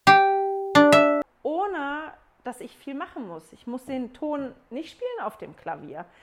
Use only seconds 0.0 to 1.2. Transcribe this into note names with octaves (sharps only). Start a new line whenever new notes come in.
G4
D4
E5